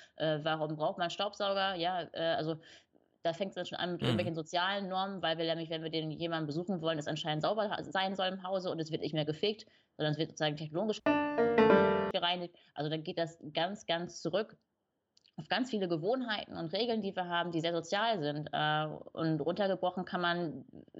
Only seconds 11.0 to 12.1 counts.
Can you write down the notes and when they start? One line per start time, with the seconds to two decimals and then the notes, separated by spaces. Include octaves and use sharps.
11.06 D4
11.38 A#3
11.58 A3
11.70 G3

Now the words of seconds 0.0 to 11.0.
Äh, warum braucht man Staubsauger? Ja, äh, also da fängt es dann schon an mit mhm. irgendwelchen sozialen Normen, weil wir nämlich, wenn wir den jemanden besuchen wollen, es anscheinend sauber sein soll im Hause und es wird nicht mehr gefegt, sondern es wird sozusagen technologisch